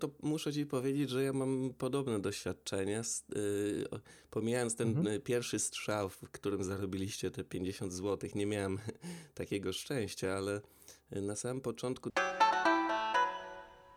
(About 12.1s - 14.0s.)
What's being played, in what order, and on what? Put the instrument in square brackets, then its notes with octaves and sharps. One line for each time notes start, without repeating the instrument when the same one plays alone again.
[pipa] F#3 G4
A3 A4
F#4
E4 G4
A3
F#3 B4